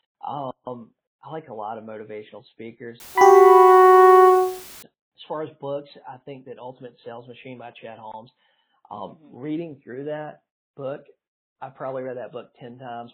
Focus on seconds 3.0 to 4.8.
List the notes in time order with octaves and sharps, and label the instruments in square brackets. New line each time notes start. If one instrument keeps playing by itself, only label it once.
[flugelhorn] F#4 [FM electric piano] G4 B5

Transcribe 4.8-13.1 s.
As far as books, I think that Ultimate Sales Machine by Chet Holmes. Um, mm-hmm. reading through that book, I probably read that book ten times.